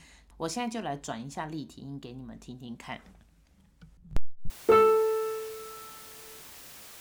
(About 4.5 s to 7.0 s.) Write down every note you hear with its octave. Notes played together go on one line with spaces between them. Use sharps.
A4 E6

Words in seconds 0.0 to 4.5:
我现在就来转一下立体音给你们听听看。